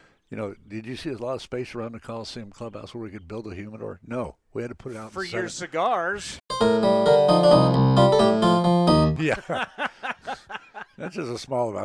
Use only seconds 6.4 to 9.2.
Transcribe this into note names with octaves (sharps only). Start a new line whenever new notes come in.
C5
A2 A#4
G3
D3 A#4
F3 D#4
D4
C2 D#4
C2
G3 F4
A4
A2 G4
F3 F4
F3
D#2 D#4